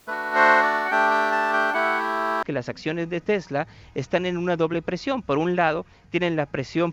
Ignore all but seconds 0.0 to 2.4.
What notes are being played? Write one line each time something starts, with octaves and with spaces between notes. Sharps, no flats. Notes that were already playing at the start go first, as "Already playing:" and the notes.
A3 D4 F#4 B4
C5
D5
F#5
A3 D4 G4 G5
G5
A5
G5
A3 E4 G4 F#5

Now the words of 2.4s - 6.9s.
que las acciones de Tesla están en una doble presión. Por un lado, tienen la presión